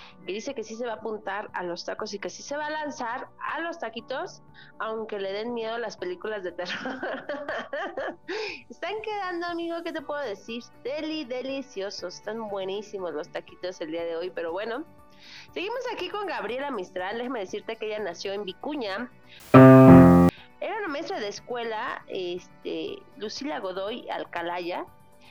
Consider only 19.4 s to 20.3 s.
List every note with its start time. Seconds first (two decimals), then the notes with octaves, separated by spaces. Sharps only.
19.54 C3
19.88 F2